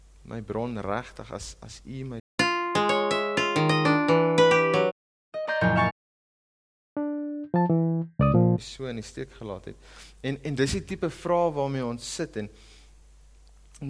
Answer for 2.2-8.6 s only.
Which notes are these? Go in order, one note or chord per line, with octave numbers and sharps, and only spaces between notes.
F4
G#3
C#5
E5
F4
D#3
D#5
D4
E3
B4
G4
F#3
D#5
D5 D#5 A#5 C6 G6
F#1 A#2 F3 C#5 G5 G6
E5 F5 G#5 C#6 F6 A6
D4
F3 A5
E3
C#2 D5 D#6
A#2 F3